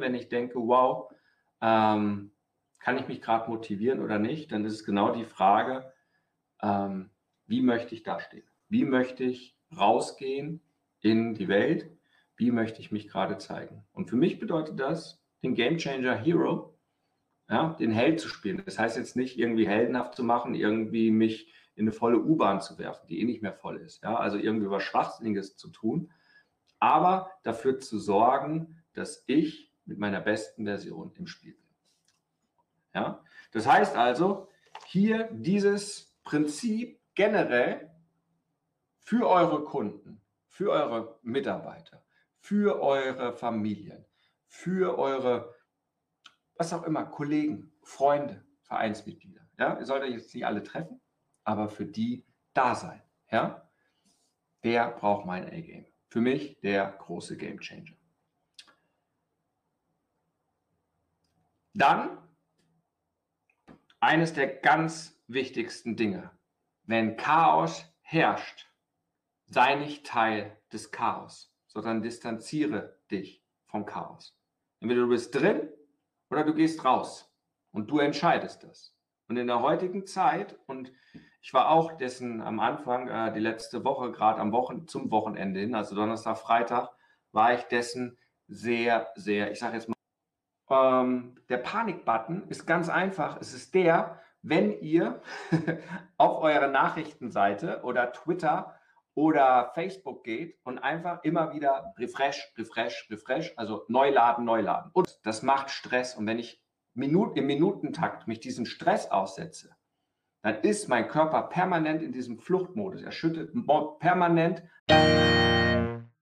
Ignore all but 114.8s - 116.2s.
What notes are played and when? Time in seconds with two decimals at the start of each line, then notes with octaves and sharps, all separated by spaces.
114.90 F2 A#2 D#3 A#3 D#5 G5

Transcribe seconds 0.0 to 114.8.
wenn ich denke, wow, ähm, kann ich mich gerade motivieren oder nicht, dann ist es genau die Frage, ähm, wie möchte ich dastehen? Wie möchte ich rausgehen in die Welt? Wie möchte ich mich gerade zeigen? Und für mich bedeutet das, den Game Changer Hero, ja, den Held zu spielen. Das heißt jetzt nicht irgendwie heldenhaft zu machen, irgendwie mich in eine volle U-Bahn zu werfen, die eh nicht mehr voll ist. Ja, also irgendwie was Schwachsinniges zu tun, aber dafür zu sorgen, dass ich mit meiner besten Version im Spiel bin. Ja, das heißt also, hier dieses Prinzip generell für eure Kunden, für eure Mitarbeiter, für eure Familien, für eure, was auch immer, Kollegen, Freunde, Vereinsmitglieder. Ja, ihr sollt euch jetzt nicht alle treffen, aber für die da sein. Ja? Der braucht mein A-Game. Für mich der große Game Changer. Dann eines der ganz wichtigsten Dinge. Wenn Chaos herrscht, sei nicht Teil des Chaos, sondern distanziere dich vom Chaos. Entweder du bist drin oder du gehst raus und du entscheidest das. Und in der heutigen Zeit, und ich war auch dessen am Anfang, äh, die letzte Woche, gerade am Wochen, zum Wochenende hin, also Donnerstag, Freitag, war ich dessen sehr, sehr, ich sage jetzt mal, ähm, der Panikbutton ist ganz einfach. Es ist der, wenn ihr auf eure Nachrichtenseite oder Twitter oder Facebook geht und einfach immer wieder refresh, refresh, refresh, also neu laden, neu laden. Und das macht Stress. Und wenn ich Minuten, im Minutentakt mich diesen Stress aussetze, dann ist mein Körper permanent in diesem Fluchtmodus. Er schüttet permanent